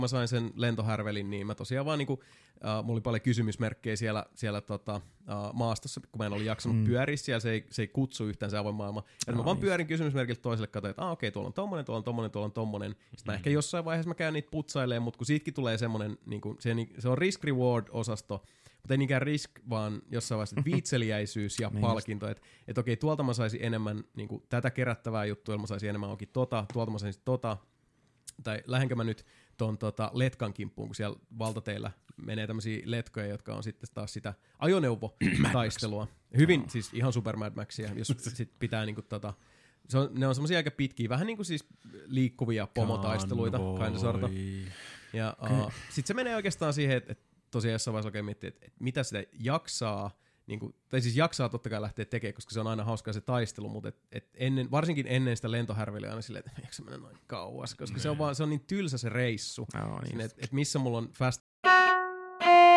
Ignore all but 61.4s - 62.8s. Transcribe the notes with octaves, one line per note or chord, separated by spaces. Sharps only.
F#4
F4